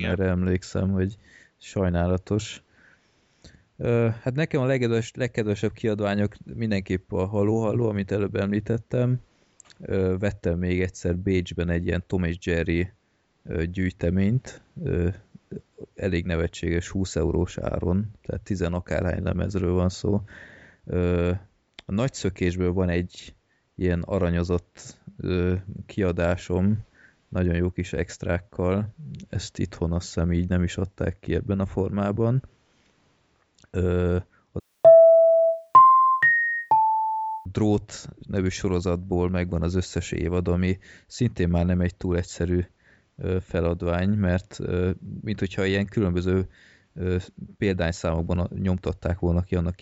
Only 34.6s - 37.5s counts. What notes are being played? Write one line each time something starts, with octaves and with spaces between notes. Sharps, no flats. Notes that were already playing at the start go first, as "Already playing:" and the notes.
E5
C6
A#6
A5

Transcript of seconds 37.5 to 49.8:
Drót nevű sorozatból megvan az összes évad, ami szintén már nem egy túl egyszerű feladvány, mert mint hogyha ilyen különböző példányszámokban nyomtatták volna ki annak